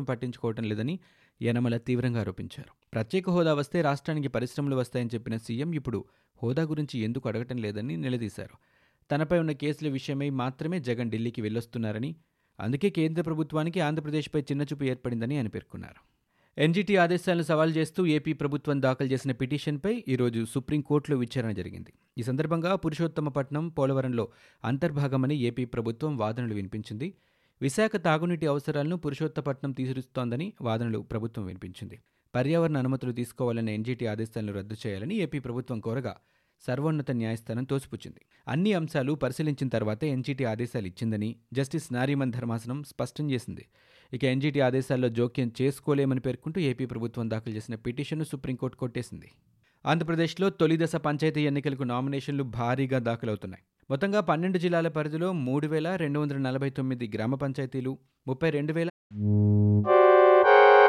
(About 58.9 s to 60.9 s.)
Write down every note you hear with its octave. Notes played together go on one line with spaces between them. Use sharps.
G#2
F#4 G4 C5 D5
G#4 A#4 C5 C#5 F#5 G5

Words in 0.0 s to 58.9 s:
పట్టించుకోవటం లేదని యనమల తీవ్రంగా ఆరోపించారు. ప్రత్యేక హోదా వస్తే రాష్ట్రానికి పరిశ్రమలు వస్తాయని చెప్పిన సీఎం ఇప్పుడు హోదా గురించి ఎందుకు అడగటం లేదని నిలదీశారు. తనపై ఉన్న కేసుల విషయమై మాత్రమే జగన్ ఢిల్లీకి వెళ్ళొస్తున్నారని అందుకే కేంద్ర ప్రభుత్వానికి ఆంధ్రప్రదేశ్పై చిన్నచూపు ఏర్పడిందని ఆయన పేర్కొన్నారు. ఎన్జీటీ ఆదేశాలను సవాల్ చేస్తూ ఏపీ ప్రభుత్వం దాఖలు చేసిన పిటిషన్పై ఈరోజు సుప్రీంకోర్టులో విచారణ జరిగింది. ఈ సందర్భంగా పురుషోత్తమపట్నం పోలవరంలో అంతర్భాగమని ఏపీ ప్రభుత్వం వాదనలు వినిపించింది. విశాఖ తాగునీటి అవసరాలను పురుషోత్తపట్నం తీరుస్తోందని వాదనలు ప్రభుత్వం వినిపించింది. పర్యావరణ అనుమతులు తీసుకోవాలన్న ఎన్జీటీ ఆదేశాలను రద్దు చేయాలని ఏపీ ప్రభుత్వం కోరగా సర్వోన్నత న్యాయస్థానం తోసిపుచ్చింది. అన్ని అంశాలు పరిశీలించిన తర్వాతే ఎన్జీటీ ఆదేశాలు ఇచ్చిందని జస్టిస్ నారీమన్ ధర్మాసనం స్పష్టం చేసింది. ఇక ఎన్జీటీ ఆదేశాల్లో జోక్యం చేసుకోలేమని పేర్కొంటూ ఏపీ ప్రభుత్వం దాఖలు చేసిన పిటిషన్ను సుప్రీంకోర్టు కొట్టేసింది. ఆంధ్రప్రదేశ్లో తొలి దశ పంచాయతీ ఎన్నికలకు నామినేషన్లు భారీగా దాఖలవుతున్నాయి. మొత్తంగా పన్నెండు జిల్లాల పరిధిలో మూడు వేల రెండు వందల నలభై తొమ్మిది గ్రామ పంచాయతీలు ముప్పై రెండు వేల